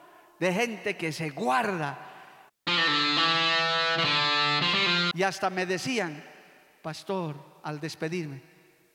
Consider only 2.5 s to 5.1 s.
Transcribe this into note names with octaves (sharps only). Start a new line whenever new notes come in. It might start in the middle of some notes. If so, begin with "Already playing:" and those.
F3
E3
D3
E3
E3
D3
F3
G3
F3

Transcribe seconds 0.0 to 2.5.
de gente que se guarda.